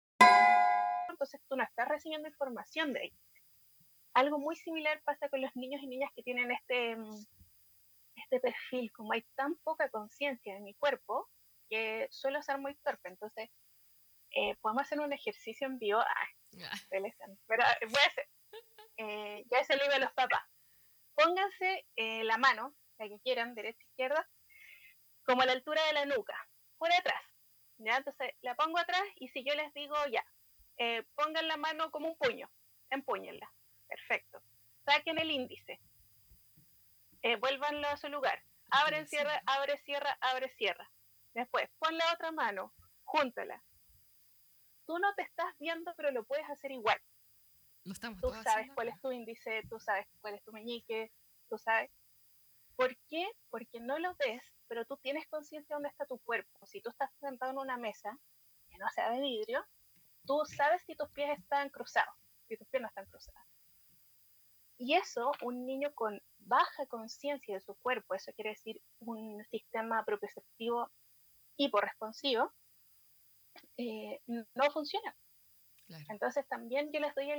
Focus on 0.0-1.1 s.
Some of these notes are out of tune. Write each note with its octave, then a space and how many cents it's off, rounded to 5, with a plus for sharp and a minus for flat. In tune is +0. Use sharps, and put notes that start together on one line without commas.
F5 +45 G#5 -25 B5 +30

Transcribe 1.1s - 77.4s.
entonces tú no estás recibiendo información de ahí. Algo muy similar pasa con los niños y niñas que tienen este, mm, este perfil, como hay tan poca conciencia de mi cuerpo, que suelo ser muy torpe, entonces eh, podemos hacer un ejercicio en vivo, ah, pero eh, voy a hacer, eh, ya se lo iba a los papás, pónganse la mano, la que quieran, derecha, izquierda, como a la altura de la nuca, por atrás, ¿ya? Entonces la pongo atrás y si yo les digo ya, pongan la mano como un puño, empúñenla, perfecto. Saquen el índice, vuélvanlo a su lugar, abre, cierra, abre, cierra, abre, cierra. Después, pon la otra mano, júntala. Tú no te estás viendo, pero lo puedes hacer igual. Lo estamos tú sabes cuál es tu índice, tú sabes cuál es tu meñique, tú sabes. ¿Por qué? Porque no lo ves pero tú tienes conciencia de dónde está tu cuerpo. Si tú estás sentado en una mesa que no sea de vidrio, tú sabes si tus pies están cruzados, si tus piernas están cruzadas. Y eso, un niño con baja conciencia de su cuerpo, eso quiere decir un sistema propioceptivo hiporresponsivo, eh, no funciona. Entonces también yo les doy el